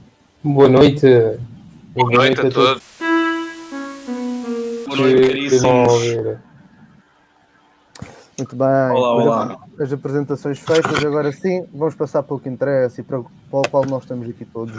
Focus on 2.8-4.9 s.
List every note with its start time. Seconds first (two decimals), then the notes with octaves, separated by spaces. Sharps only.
3.01 E4
3.72 C#4
4.07 B3
4.43 A#3